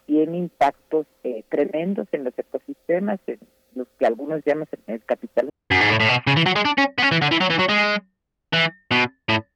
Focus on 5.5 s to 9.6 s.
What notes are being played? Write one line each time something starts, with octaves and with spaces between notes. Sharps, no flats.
F#2
G#2
A2
A2
B2
C#3
E3
F#3
G#3
D4
C#4
B3
C#4
E3
D3
E3
F#3
E3
F#3
G#3
E3
B2
A2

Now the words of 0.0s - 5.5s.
tiene impactos eh, tremendos en los ecosistemas, en los que algunos llaman el capital